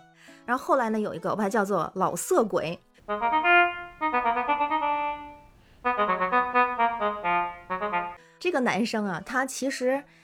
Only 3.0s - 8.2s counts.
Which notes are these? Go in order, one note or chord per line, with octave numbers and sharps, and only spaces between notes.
G#3
A#3
D#4
F4
D#4
B3
A#3
B3
D4
D4
D#4
D4
B3
G#3
F#3
F#3
B3
B3
A#3
G#3
F3
F#3
G#3
F3